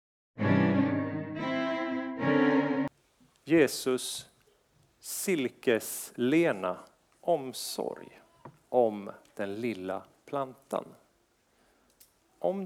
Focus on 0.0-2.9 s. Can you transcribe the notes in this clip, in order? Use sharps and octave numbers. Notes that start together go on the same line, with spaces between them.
G#2 C3 E3 G3 C#4 D4
D#3
C4 E4
D3 C4 C#4 A#4